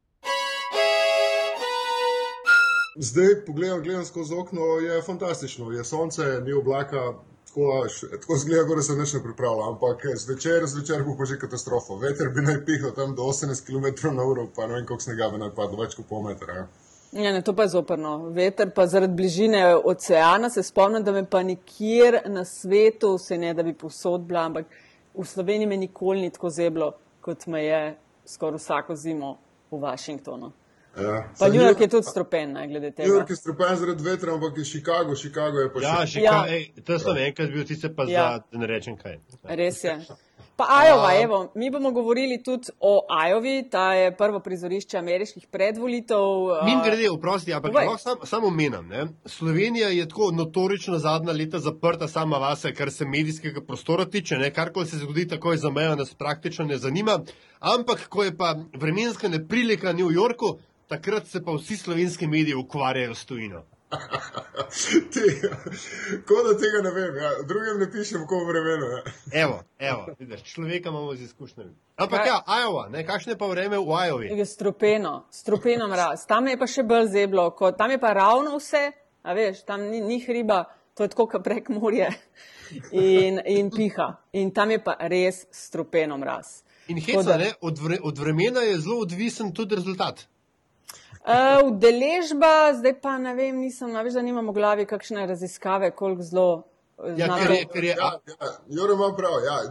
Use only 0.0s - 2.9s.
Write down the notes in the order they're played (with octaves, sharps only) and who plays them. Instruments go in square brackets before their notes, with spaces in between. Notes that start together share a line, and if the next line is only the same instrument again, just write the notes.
[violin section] C#5 B5
G#4 C#5 E5
B4 A#5
[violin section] E6 [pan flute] F6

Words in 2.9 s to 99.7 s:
zdaj, pogledam, gledam skozi okno, je fantastično. Je sonce, ni oblaka, tako, tako zgleda, gore se nič ne pripravlja. Ampak eh, zvečer, zvečer bo pa že katastrofa. Veter bi naj pihal tam do 18 km na uro, pa ne vem, koliko snega bi naj padlo, več kot pol metra. Ja. Ja, ne, to pa je zoprno. Veter pa zaradi bližine oceana se spomnim, da me pa nikjer na svetu, se ne da bi posod bila, ampak v Sloveniji me nikoli ni tako zeblo, kot me je skoraj vsako zimo v Washingtonu. Ja. Pa New York je tudi stropen, ne, glede tega. New York je strupen zaradi vetra, ampak je Chicago, Chicago je pa Ja, še. že Ja. ja. kaj, to sem enkrat bil, ti se pa Ja. ja. za, da ne rečem kaj. Res je. Pa Iowa, evo, mi bomo govorili tudi o Iowi, ta je prvo prizorišče ameriških predvolitev. Min grede, vprosti, ampak lahko sam, samo menim. Ne? Slovenija je tako notorično zadnja leta zaprta sama vase, kar se medijskega prostora tiče, ne? karkoli se zgodi takoj za mejo, nas praktično ne zanima. Ampak, ko je pa vremenska neprilika v New Yorku, takrat se pa vsi slovenski mediji ukvarjajo s tujino. Ti, Ko da tega ne vem, ja. drugim ne pišem, ko v vremenu. Ja. Evo, evo, vidiš, človeka imamo z izkušnjami. Ampak Kaj- ja, Iowa, ne, kakšno je pa vreme v Iowi? Je strupeno, strupeno mraz. Tam je pa še bolj zeblo, kot tam je pa ravno vse, a veš, tam ni, ni hriba, to je tako, kot prek morje in, in piha. In tam je pa res strupeno mraz. In heca, da- ne, od, vre, od vremena je zelo odvisen tudi rezultat. Uh, Udeležba, zdaj pa ne vem, nisem, a veš, da nimam v glavi kakšne raziskave, koliko zelo. eh, Ja, ker je, ker je, Ja, ja, Jure ima prav, ja.